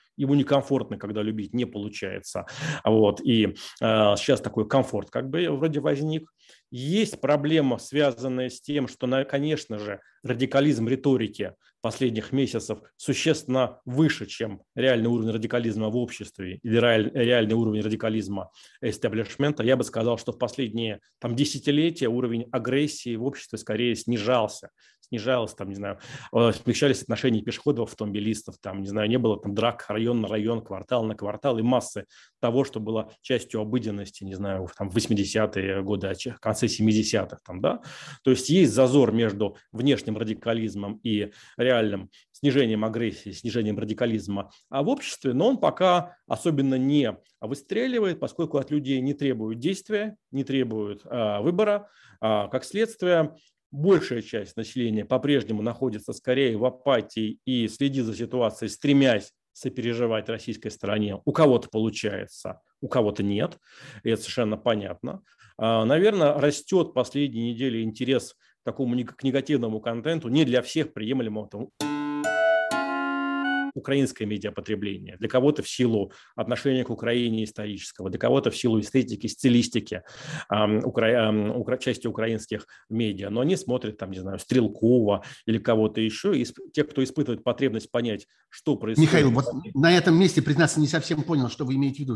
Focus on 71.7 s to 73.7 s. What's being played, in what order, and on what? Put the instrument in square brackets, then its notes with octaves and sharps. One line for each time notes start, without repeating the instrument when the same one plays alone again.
[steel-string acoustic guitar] D3
[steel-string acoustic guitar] E5 [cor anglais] F#5
[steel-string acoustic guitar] C#4 [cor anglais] F4
[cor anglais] F4
F#5